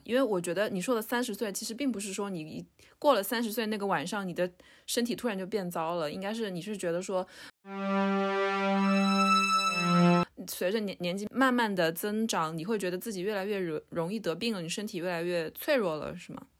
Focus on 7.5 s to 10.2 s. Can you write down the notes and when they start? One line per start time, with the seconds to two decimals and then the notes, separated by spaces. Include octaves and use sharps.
7.64 G3
8.13 G3
8.72 E6
9.65 F3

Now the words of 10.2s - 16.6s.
随着年年纪慢慢的增长，你会觉得自己越来越容容易得病了，你身体越来越脆弱了，是吗？